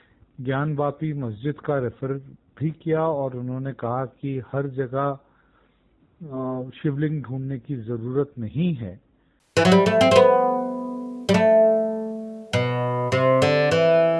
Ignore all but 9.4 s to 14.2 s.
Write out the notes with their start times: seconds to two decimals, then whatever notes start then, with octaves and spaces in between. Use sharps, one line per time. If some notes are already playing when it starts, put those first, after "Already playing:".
9.57 E3
9.65 F#3
9.72 G3
9.86 A3
10.01 C4
10.11 C4
10.16 B3
11.29 G3
11.34 A3
12.53 B2
13.12 C3
13.42 D3
13.71 E3